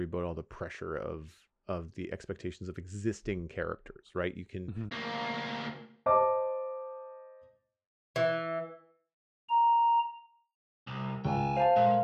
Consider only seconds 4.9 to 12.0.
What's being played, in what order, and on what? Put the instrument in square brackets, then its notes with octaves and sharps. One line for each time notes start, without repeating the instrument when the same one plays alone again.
[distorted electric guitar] D2 A#3
[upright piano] C5 D#5 A5 D6
[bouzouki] E3
[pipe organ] A#5
[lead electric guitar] C2
[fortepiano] C#2 [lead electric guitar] G5 G#5
[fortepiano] C5 A5 [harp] F5
[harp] A#2 [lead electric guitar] G#3